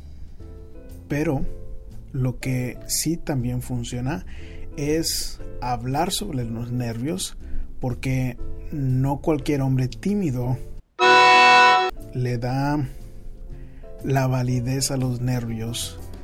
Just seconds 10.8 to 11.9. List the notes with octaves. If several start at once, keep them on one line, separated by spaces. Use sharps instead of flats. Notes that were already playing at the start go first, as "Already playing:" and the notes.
F#4 B4 E6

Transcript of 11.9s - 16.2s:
le da la validez a los nervios